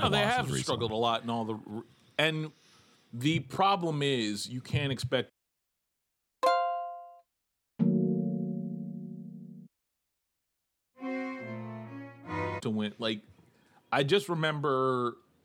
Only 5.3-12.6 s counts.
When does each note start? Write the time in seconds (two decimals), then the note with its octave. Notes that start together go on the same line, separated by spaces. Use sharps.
6.43 C5 F5
7.79 D#3 F#3 A3 A#3
10.99 C4 F#4 C5
11.44 A#2 A3
11.90 C#4
12.26 E2 G2 D#4 F4 F#4 B4